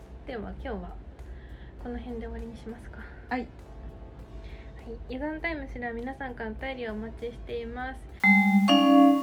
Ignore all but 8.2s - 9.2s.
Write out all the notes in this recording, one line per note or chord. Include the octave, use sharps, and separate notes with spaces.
G3 G#3
C#4 D#4 D5 F5 C#6